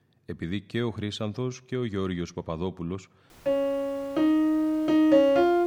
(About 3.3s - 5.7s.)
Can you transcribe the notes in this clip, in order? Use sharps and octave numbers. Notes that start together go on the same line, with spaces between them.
C#4
D#4
D#4
C#4
F4